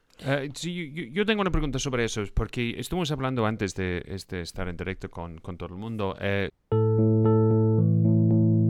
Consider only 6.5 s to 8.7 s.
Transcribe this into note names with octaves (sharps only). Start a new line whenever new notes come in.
A2 A4
A2
A2 A4
A2
E3
A2
A2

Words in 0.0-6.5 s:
Eh, sí, yo, tengo una pregunta sobre eso, porque estuvimos hablando antes de este, estar en directo con, todo el mundo eh,